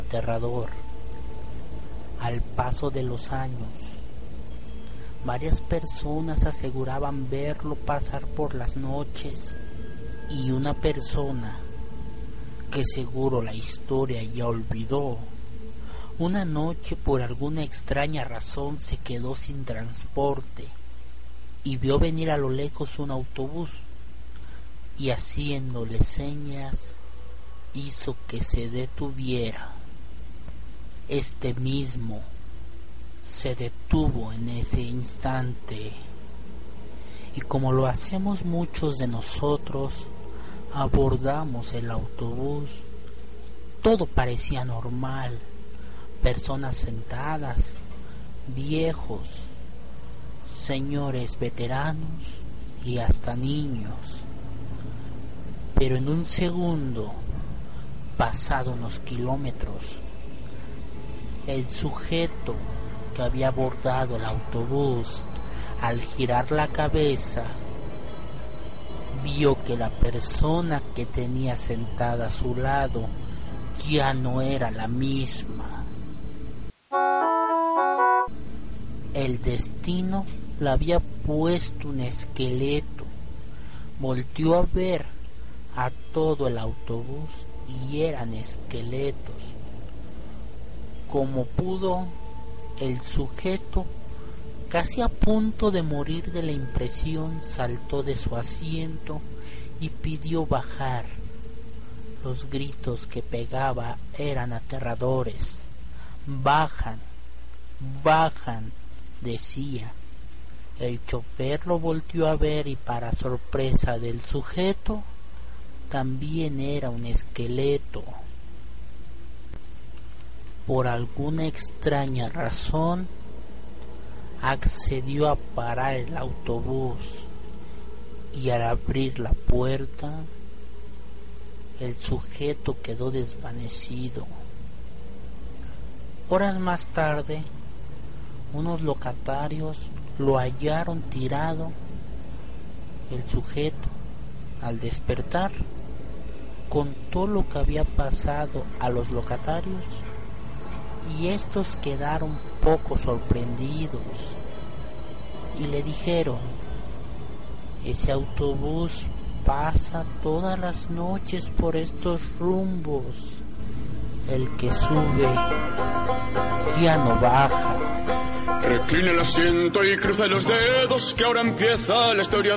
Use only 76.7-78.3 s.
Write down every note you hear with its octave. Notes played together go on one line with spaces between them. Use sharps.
C#4 F#4
E4 A4
E4
C#4 F#4
F#4 B4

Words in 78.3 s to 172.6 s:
El destino le había puesto un esqueleto. Volteó a ver a todo el autobús y eran esqueletos. Como pudo, el sujeto, casi a punto de morir de la impresión, saltó de su asiento y pidió bajar. Los gritos que pegaba eran aterradores. Bajan, bajan, decía. El chofer lo volvió a ver y para sorpresa del sujeto, también era un esqueleto. Por alguna extraña razón, accedió a parar el autobús y al abrir la puerta, el sujeto quedó desvanecido. Horas más tarde, unos locatarios lo hallaron tirado. El sujeto, al despertar, contó lo que había pasado a los locatarios y estos quedaron poco sorprendidos y le dijeron, ese autobús pasa todas las noches por estos rumbos. El que sube ya no baja. Recline el asiento y cruce los dedos que ahora empieza la historia